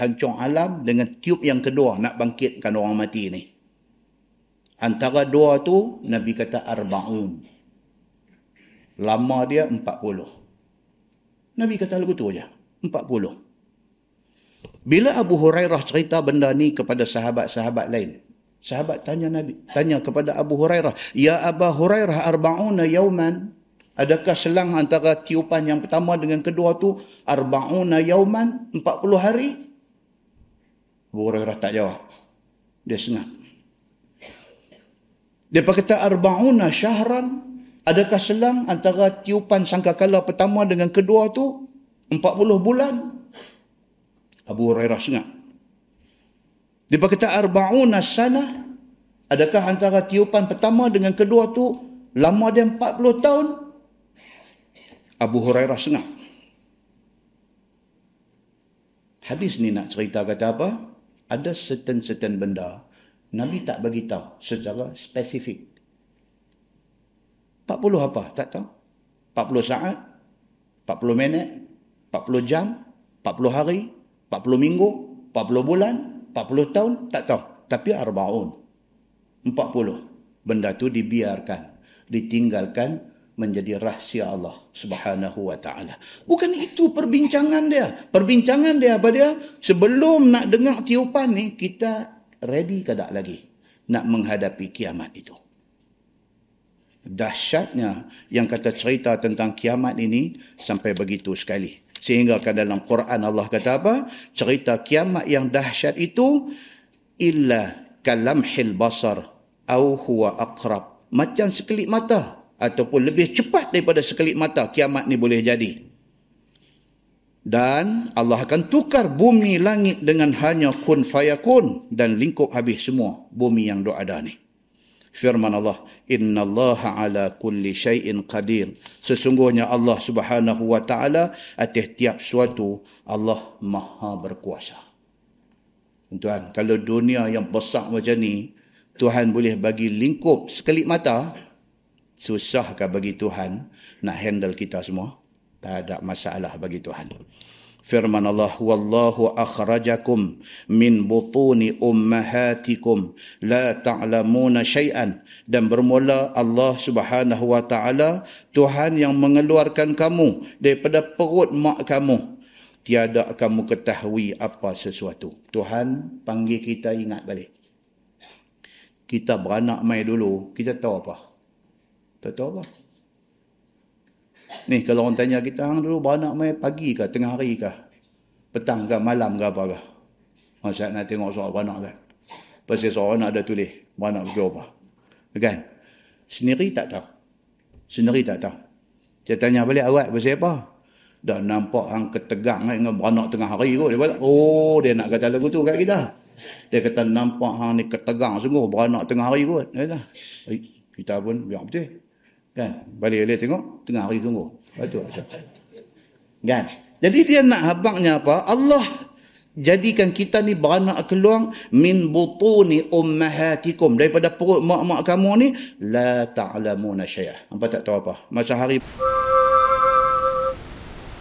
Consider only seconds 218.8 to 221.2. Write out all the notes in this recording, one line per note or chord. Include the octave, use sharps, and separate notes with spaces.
C5 D6 E6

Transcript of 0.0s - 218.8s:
hancur alam dengan tiup yang kedua nak bangkitkan orang mati ni Antara dua tu Nabi kata arba'un. Lama dia empat puluh. Nabi kata lagu tu aja. Empat puluh. Bila Abu Hurairah cerita benda ni kepada sahabat-sahabat lain. Sahabat tanya Nabi, tanya kepada Abu Hurairah, "Ya Abu Hurairah arba'una yauman?" Adakah selang antara tiupan yang pertama dengan kedua tu arba'una yauman? Empat puluh hari? Abu Hurairah tak jawab. Dia sengat. Dia kata arba'una syahran. Adakah selang antara tiupan sangkakala pertama dengan kedua tu? 40 bulan. Abu Hurairah sengat. Dia kata arba'una sana. Adakah antara tiupan pertama dengan kedua tu lama dia 40 tahun? Abu Hurairah sengat. Hadis ni nak cerita kata apa? Ada certain-certain benda Nabi tak bagi tahu secara spesifik. 40 apa? Tak tahu. 40 saat, 40 minit, 40 jam, 40 hari, 40 minggu, 40 bulan, 40 tahun, tak tahu. Tapi arbaun. 40. Benda tu dibiarkan, ditinggalkan menjadi rahsia Allah Subhanahu wa taala. Bukan itu perbincangan dia. Perbincangan dia apa dia? Sebelum nak dengar tiupan ni kita ready ke tak lagi nak menghadapi kiamat itu. Dahsyatnya yang kata cerita tentang kiamat ini sampai begitu sekali. Sehingga kan dalam Quran Allah kata apa? Cerita kiamat yang dahsyat itu illa kalamhil basar au huwa aqrab. Macam sekelip mata ataupun lebih cepat daripada sekelip mata kiamat ni boleh jadi dan Allah akan tukar bumi langit dengan hanya kun fayakun dan lingkup habis semua bumi yang doa ada ni. Firman Allah, Inna Allah ala kulli syai'in qadir. Sesungguhnya Allah subhanahu wa ta'ala atas tiap suatu Allah maha berkuasa. Tuan, kalau dunia yang besar macam ni, Tuhan boleh bagi lingkup sekelip mata, susahkah bagi Tuhan nak handle kita semua? Tak ada masalah bagi Tuhan. Firman Allah, Wallahu akhrajakum min butuni ummahatikum la ta'lamuna syai'an. Dan bermula Allah subhanahu wa ta'ala, Tuhan yang mengeluarkan kamu daripada perut mak kamu tiada kamu ketahui apa sesuatu. Tuhan panggil kita ingat balik. Kita beranak mai dulu, kita tahu apa? Tak tahu apa? Ni kalau orang tanya kita hang dulu beranak mai pagi ke tengah hari ke? Petang ke malam ke apa ke? Masa nak tengok soal beranak kan. Pasal soal anak ada tulis beranak ke apa? Kan? Sendiri tak tahu. Sendiri tak tahu. Saya tanya balik awak pasal apa? dah nampak hang ketegang dengan beranak tengah hari kot. Dia kata, oh dia nak kata lagu tu kat kita. Dia kata nampak hang ni ketegang sungguh beranak tengah hari kot. Dia kata, eh, kita pun biar betul. Kan? Balik-balik tengok, tengah hari sungguh. Betul, betul. Kan? Jadi dia nak habaknya apa? Allah jadikan kita ni beranak keluar min butuni ummahatikum daripada perut mak-mak kamu ni la ta'lamuna syai'ah apa tak tahu apa masa hari